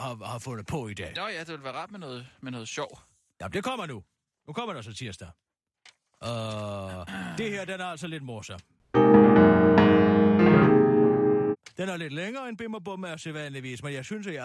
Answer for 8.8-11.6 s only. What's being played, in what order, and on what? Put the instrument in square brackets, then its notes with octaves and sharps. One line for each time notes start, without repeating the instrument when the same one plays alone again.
[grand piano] C3 [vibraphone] G#3 D#4 A#4
[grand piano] A#2
G#2
A#2
F#2
G#2
F3
D#3
C#3
[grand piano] C3 [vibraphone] A#3 D#4 G#4
[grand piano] A#2